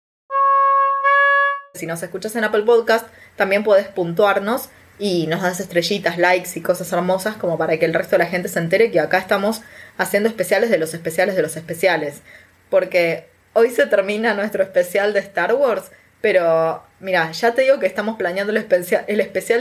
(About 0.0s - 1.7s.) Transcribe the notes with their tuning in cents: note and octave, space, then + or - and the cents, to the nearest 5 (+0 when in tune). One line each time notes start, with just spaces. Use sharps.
C#5 -15
C#5 +25